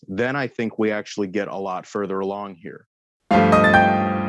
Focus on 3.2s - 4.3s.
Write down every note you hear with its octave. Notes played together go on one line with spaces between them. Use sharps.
G2 F3 A3 F4 F5
D#5 D#6
A6
G5 G6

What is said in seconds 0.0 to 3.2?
Then I think we actually get a lot further along here.